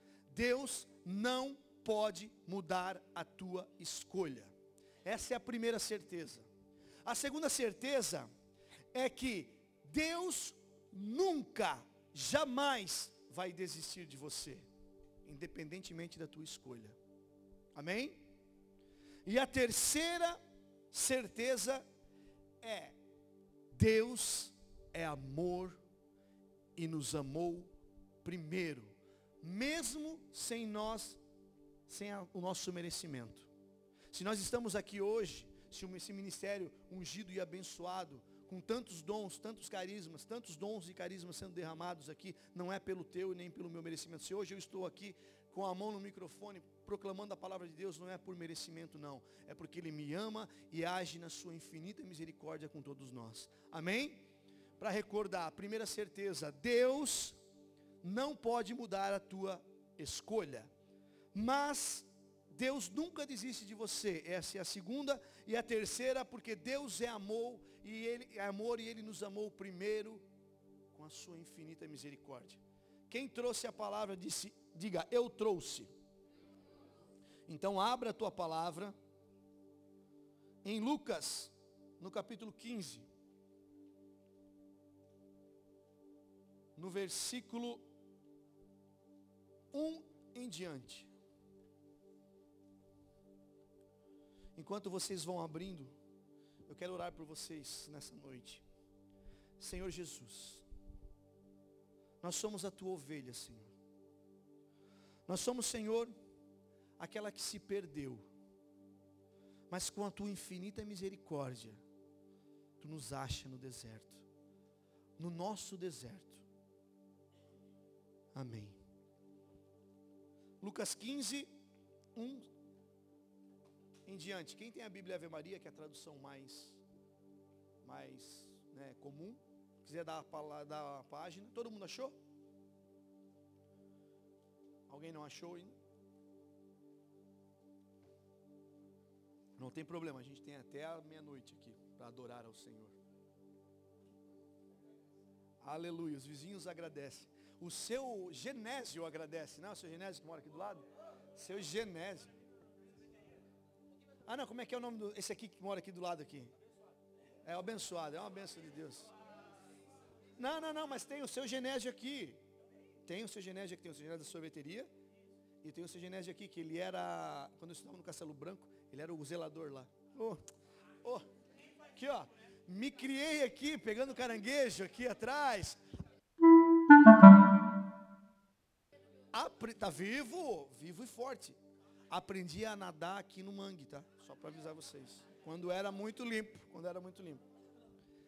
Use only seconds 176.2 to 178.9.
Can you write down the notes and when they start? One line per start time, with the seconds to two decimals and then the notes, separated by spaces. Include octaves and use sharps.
176.41 E4
176.89 D4
177.06 A3
177.22 G3